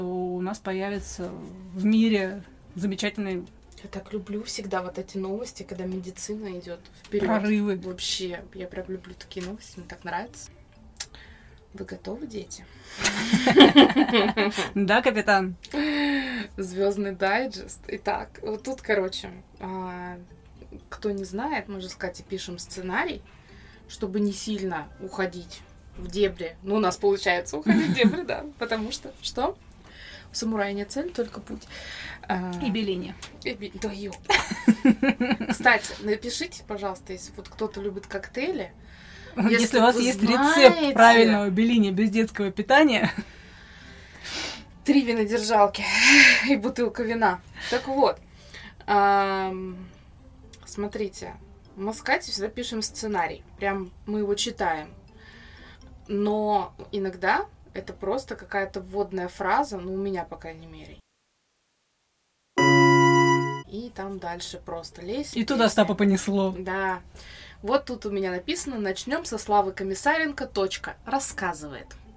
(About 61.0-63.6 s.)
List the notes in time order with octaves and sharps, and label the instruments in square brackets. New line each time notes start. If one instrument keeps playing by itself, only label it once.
[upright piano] C#3 [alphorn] F4 [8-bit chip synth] B5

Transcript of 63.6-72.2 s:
И там дальше просто лезь. и туда Стапа понесло. Да. Вот тут у меня написано, начнем со Славы Комиссаренко, точка, рассказывает.